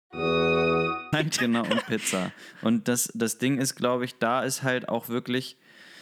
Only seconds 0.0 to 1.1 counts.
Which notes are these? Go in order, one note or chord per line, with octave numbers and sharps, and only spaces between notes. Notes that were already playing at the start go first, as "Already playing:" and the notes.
E2 F#4 D#6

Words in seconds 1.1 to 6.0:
halt, genau, und Pizza. Und das, das Ding ist, glaube ich, da ist halt auch wirklich,